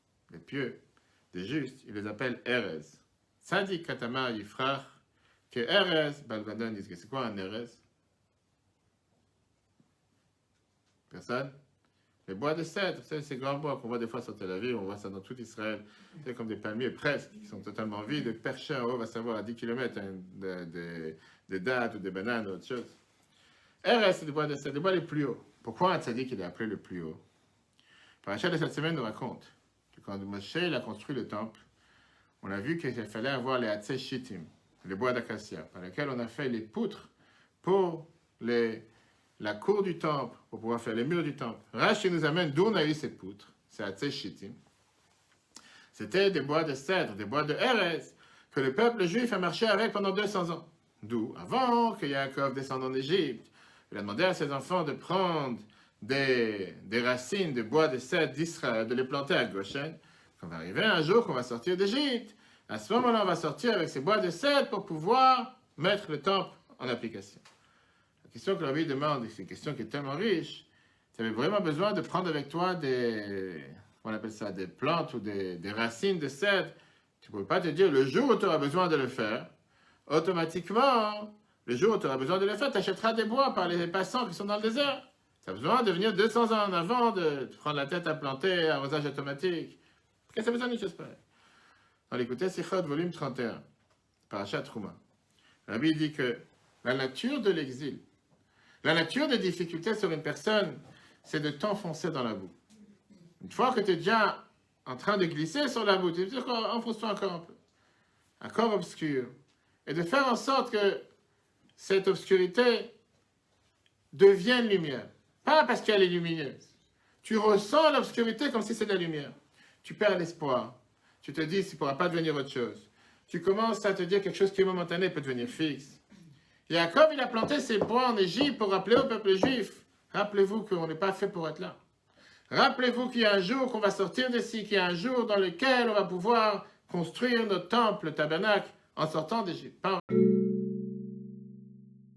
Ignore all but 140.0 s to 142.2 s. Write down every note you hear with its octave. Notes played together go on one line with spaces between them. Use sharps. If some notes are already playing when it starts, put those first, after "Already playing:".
C3 G3 A3 F#4 A4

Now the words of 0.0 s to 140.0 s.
les pieux, des justes, il les appelle Erez. Sadi Katama Yifrach, que Erez, Balvadon c'est quoi un Erez? Personne? Les bois de cèdre, ces grands bois qu'on voit des fois sur Tel Aviv, on voit ça dans tout Israël, c'est comme des palmiers presque, qui sont totalement vides, perchés en haut, va savoir à 10 km, des dattes ou des bananes ou autre chose. Erez, c'est des bois de cèdre, les bois les plus hauts. Pourquoi un tzaddik il est appelé le plus haut? Parachat de cette semaine nous raconte que quand Moshe il a construit le temple, on a vu qu'il fallait avoir les Hatzeh Shittim, les bois d'acacia, par lesquels on a fait les poutres pour les, la cour du temple, pour pouvoir faire les murs du temple. Rashi nous amène d'où on a eu ces poutres, ces Hatzeh Shittim. C'était des bois de cèdre, des bois de Erez, que le peuple juif a marché avec pendant 200 ans. D'où, avant que Yaakov descende en Égypte, il a demandé à ses enfants de prendre des, des racines de bois de cèdre d'Israël, de les planter à Goshen, qu'on va arriver un jour qu'on va sortir d'Égypte. À ce moment-là, on va sortir avec ces bois de cèdre pour pouvoir mettre le temple en application. Question que Rabbi demande, c'est une question qui est tellement riche, tu avais vraiment besoin de prendre avec toi des, on appelle ça, des plantes ou des, racines de cèdre. Tu ne pouvais pas te dire, le jour où tu auras besoin de le faire, automatiquement, le jour où tu auras besoin de le faire, tu achèteras des bois par les passants qui sont dans le désert. Tu as besoin de venir 200 ans en avant, de prendre la tête à planter, arrosage automatique. Qu'est-ce que ça besoin d'une chose pareille Dans l'écouter Sichot, volume 31, Parachat Trouma. Rabbi dit que la nature de l'exil, la nature des difficultés sur une personne, c'est de t'enfoncer dans la boue. Une fois que tu es déjà en train de glisser sur la boue, tu dis enfonce-toi encore un peu, encore obscur, et de faire en sorte que cette obscurité devienne lumière. Pas parce qu'elle est lumineuse. Tu ressens l'obscurité comme si c'était la lumière. Tu perds l'espoir. Tu te dis, ça ne pourra pas devenir autre chose. Tu commences à te dire quelque chose qui est momentané peut devenir fixe. Jacob, il a planté ses bois en Égypte pour rappeler au peuple juif. Rappelez-vous qu'on n'est pas fait pour être là. Rappelez-vous qu'il y a un jour qu'on va sortir d'ici, qu'il y a un jour dans lequel on va pouvoir construire notre temple, le tabernacle, en sortant d'Égypte, pas en